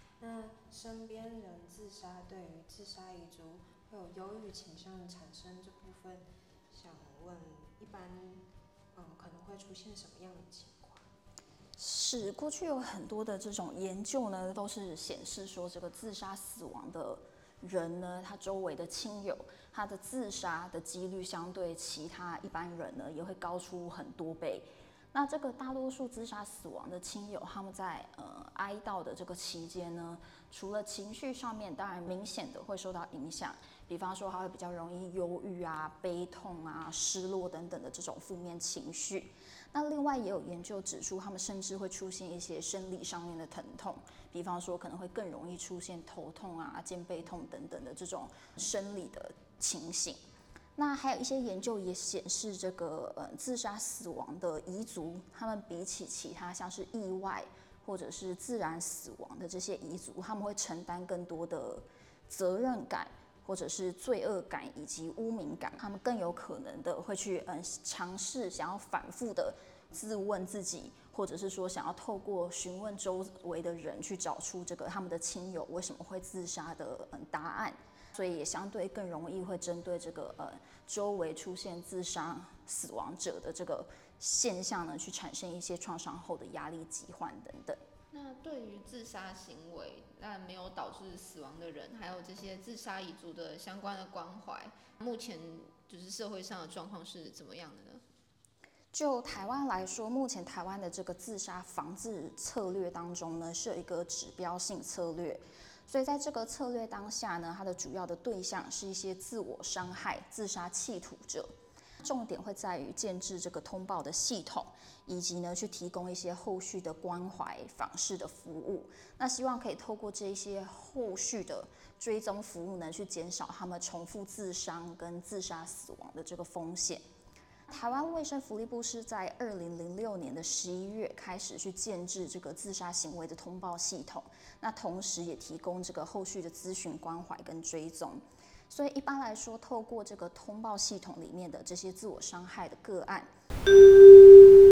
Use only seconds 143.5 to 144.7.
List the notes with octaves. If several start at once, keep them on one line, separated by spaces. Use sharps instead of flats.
G4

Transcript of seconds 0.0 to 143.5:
那身边人自杀，对于自杀遗族会有忧郁倾向产生这部分，想问一般，嗯，可能会出现什么样的情况？是过去有很多的这种研究呢，都是显示说，这个自杀死亡的人呢，他周围的亲友，他的自杀的几率相对其他一般人呢，也会高出很多倍。那这个大多数自杀死亡的亲友，他们在呃哀悼的这个期间呢，除了情绪上面当然明显的会受到影响，比方说他会比较容易忧郁啊、悲痛啊、失落等等的这种负面情绪。那另外也有研究指出，他们甚至会出现一些生理上面的疼痛，比方说可能会更容易出现头痛啊、肩背痛等等的这种生理的情形。那还有一些研究也显示，这个呃自杀死亡的遗族，他们比起其他像是意外或者是自然死亡的这些遗族，他们会承担更多的责任感，或者是罪恶感以及污名感，他们更有可能的会去嗯尝试想要反复的自问自己，或者是说想要透过询问周围的人去找出这个他们的亲友为什么会自杀的嗯答案。所以也相对更容易会针对这个呃周围出现自杀死亡者的这个现象呢，去产生一些创伤后的压力疾患等等。那对于自杀行为那没有导致死亡的人，还有这些自杀遗族的相关的关怀，目前就是社会上的状况是怎么样的呢？就台湾来说，目前台湾的这个自杀防治策略当中呢，是有一个指标性策略。所以在这个策略当下呢，它的主要的对象是一些自我伤害、自杀企图者，重点会在于建置这个通报的系统，以及呢去提供一些后续的关怀访视的服务。那希望可以透过这些后续的追踪服务呢，去减少他们重复自伤跟自杀死亡的这个风险。台湾卫生福利部是在二零零六年的十一月开始去建置这个自杀行为的通报系统，那同时也提供这个后续的咨询关怀跟追踪。所以一般来说，透过这个通报系统里面的这些自我伤害的个案，